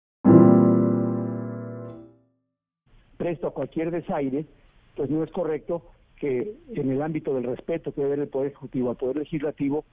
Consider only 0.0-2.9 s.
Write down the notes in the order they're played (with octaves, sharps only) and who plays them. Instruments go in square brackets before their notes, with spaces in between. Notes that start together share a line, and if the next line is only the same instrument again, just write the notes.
[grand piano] A#2 E3 G3 C4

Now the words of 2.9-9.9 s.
presto a cualquier desaire, pues no es correcto que en el ámbito del respeto que debe haber el Poder Ejecutivo al Poder Legislativo